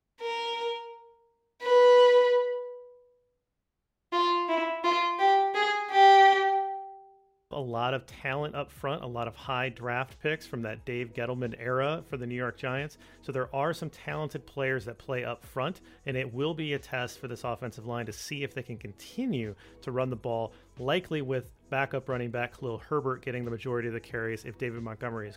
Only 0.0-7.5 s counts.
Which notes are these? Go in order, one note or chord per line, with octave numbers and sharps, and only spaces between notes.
A#4
B4
F4
E4
F4
G4
G#4
G4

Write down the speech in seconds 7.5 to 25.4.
a lot of talent up front, a lot of high draft picks from that Dave Gettleman era for the New York Giants. So there are some talented players that play up front, and it will be a test for this offensive line to see if they can continue to run the ball, likely with backup running back Khalil Herbert getting the majority of the carries if David Montgomery is